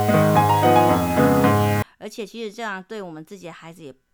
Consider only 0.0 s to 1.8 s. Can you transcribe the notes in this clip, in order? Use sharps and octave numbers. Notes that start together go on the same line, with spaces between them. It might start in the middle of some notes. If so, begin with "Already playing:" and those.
Already playing: G#2 F#5
G#3
D#3
G#2 G#5
A#5
F3 B3 D#4 F#5
G#5
F2
C#3 G#3 B3
G#2